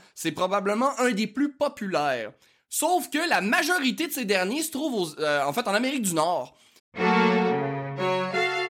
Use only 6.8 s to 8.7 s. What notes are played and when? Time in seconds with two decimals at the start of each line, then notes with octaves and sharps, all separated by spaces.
6.97 F#3 A3 A#3 F#4 A4
7.49 C#3
7.98 F#3 C#5
8.33 F#4 A4 F5